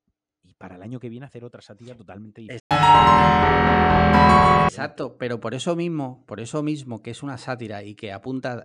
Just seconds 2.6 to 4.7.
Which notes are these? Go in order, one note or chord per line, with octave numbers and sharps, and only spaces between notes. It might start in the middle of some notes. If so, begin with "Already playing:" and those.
D3 G#5
A#5
E1 C6
C6
D3
E1
D2
E1
D2 B5
C#6
E1
C#6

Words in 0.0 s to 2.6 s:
y para el año que viene hacer otra sátira totalmente diferente.